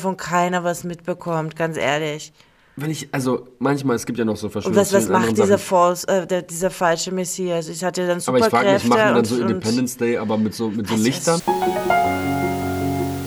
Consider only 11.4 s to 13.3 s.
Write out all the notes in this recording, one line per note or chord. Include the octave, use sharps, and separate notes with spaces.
F#3 G#5
F#3 F#5
D#5
F#3 F5
F#2
C#3
F#3
F#2
C#3
F#3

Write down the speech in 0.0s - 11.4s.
davon keiner was mitbekommt, ganz ehrlich. Wenn ich, also manchmal, es gibt ja noch so Und Verschwörungstheorien. was, was macht dieser. False, äh, der, dieser falsche Messias? Ich hatte dann Aber ich frage Superkräfte mich, machen die dann und, so und Independence Day, aber mit so, mit so das Lichtern?